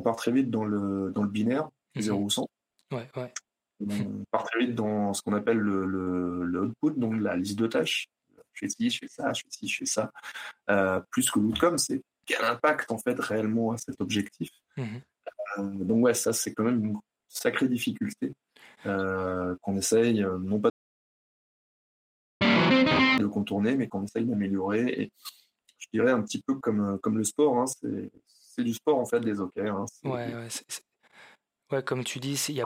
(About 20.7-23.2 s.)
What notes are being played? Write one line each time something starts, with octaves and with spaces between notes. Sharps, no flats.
G3 A#3
E3 F#3
C4
E2 D#4
C4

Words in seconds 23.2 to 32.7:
de contourner, mais qu'on essaye d'améliorer. Et je dirais un petit peu comme, comme le sport, hein, c'est du sport en fait des OKR. Hein, ouais, ouais Ouais, comme tu dis, il n'y a